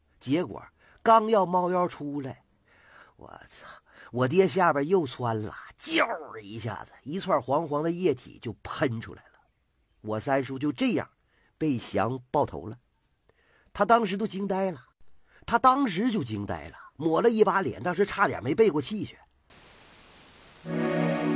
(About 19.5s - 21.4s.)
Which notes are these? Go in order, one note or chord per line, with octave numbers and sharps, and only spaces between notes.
E3 A#3 D4 F#4 C#5 D#5